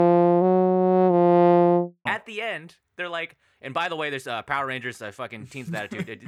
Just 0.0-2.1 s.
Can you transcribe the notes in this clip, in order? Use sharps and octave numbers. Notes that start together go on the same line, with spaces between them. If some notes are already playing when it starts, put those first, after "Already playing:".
Already playing: F3
F#3
F3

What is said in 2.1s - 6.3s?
at the end, they're like, and by the way, there's uh, Power Rangers, uh, fucking Teens with Attitude.